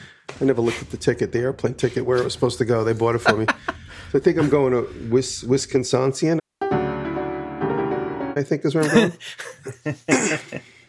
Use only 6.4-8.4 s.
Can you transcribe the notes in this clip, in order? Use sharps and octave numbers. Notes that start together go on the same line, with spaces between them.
G4
D2 C#3 F#3 D4 F#4
E4
D4 F#4
E1 D2 C#3 G3 G4
A#4
E4 G4
D4 F#4
C#4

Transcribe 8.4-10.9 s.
I think is where I'm going.